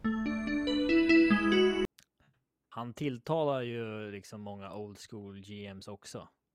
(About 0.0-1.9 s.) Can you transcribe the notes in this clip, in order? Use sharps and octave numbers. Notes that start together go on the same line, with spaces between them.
A3
D4
D4
B4
E4
E4
G#3
F#4